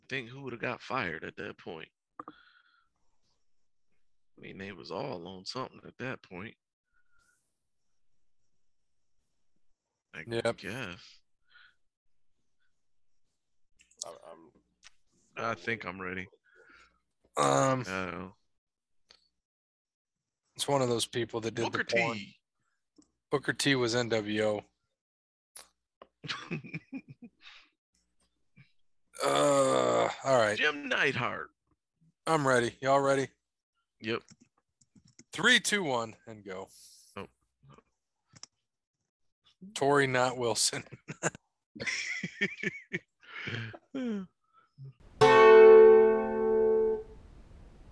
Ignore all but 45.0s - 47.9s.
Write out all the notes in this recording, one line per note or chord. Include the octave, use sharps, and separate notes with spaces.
A3 C4 F#4 A4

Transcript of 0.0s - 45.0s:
think who would have got fired at that point. I mean, they was all on something at that point. I Yep. guess. I, I'm, I think I'm ready. Um, I don't know. It's one of those people that did Booker the porn. T. Booker T was NWO. Uh, all right, Jim Neidhart. I'm ready. Y'all ready? Yep. Three, two, one, and go. Oh. Tori, not Wilson.